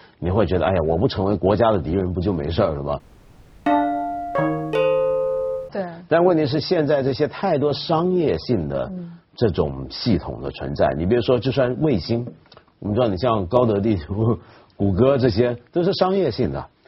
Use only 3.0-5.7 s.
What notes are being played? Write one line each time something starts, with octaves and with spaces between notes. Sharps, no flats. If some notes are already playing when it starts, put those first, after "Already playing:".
D4 F5
D#3 C#5
A4 C5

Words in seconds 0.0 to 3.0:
你会觉得，哎呀，我不成为国家的敌人，不就没事儿了吗？